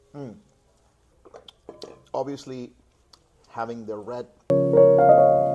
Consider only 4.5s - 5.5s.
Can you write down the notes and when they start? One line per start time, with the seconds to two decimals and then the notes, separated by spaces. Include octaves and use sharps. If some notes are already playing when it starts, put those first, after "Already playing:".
Already playing: C#3 F3 A#4 C#5
4.73 A#4
4.77 C#5
4.99 F5
5.09 D#5
5.18 C#5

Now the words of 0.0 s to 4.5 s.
Obviously, having the red